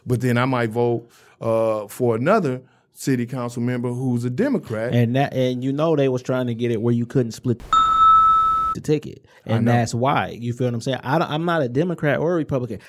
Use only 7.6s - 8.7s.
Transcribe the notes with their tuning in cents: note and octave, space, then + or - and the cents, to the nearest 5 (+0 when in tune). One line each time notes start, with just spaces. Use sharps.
E6 -15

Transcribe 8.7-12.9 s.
the ticket, and that's why. You feel what I'm saying? I don't, I'm not a Democrat or a Republican.